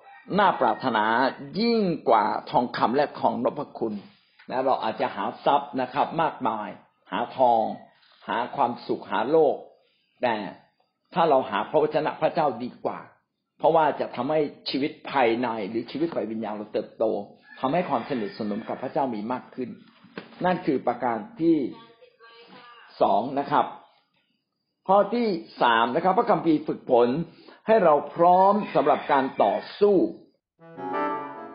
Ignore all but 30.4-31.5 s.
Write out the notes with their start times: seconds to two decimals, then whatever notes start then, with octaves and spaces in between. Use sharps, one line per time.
30.60 E3
30.76 C3 F#3 C#4
30.93 D4 E4 G4 A4 D5
31.14 C#3
31.36 A#3 E4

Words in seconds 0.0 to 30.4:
น่าปรารถนายิ่งกว่าทองคำและของนพคุณนะเราอาจจะหาทรัพย์นะครับ มากมายหาทองหาความสุขหาโลกแต่ถ้าเราหาพระวจนะพระเจ้าดีกว่าเพราะว่าจะทำให้ชีวิตภายในหรือชีวิตฝ่ายวิญญาณเราเติบโตทำให้ความสนิทสนมกับพระเจ้ามีมากขึ้นนั่นคือประการที่สองนะครับข้อที่สามนะครับ พระคัมภีร์ฝึกฝนให้เราพร้อมสำหรับการต่อสู้